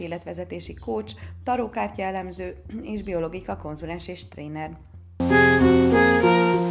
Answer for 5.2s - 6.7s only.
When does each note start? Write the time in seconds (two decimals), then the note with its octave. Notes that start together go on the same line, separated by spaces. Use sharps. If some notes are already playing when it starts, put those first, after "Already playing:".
Already playing: F2
5.30 C3 G#4
5.60 F2 F#4
5.92 A#3 G#4
6.22 F3 A#4
6.54 F3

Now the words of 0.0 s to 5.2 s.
életvezetési coach, tarókártya elemző és biológika konzulens és tréner.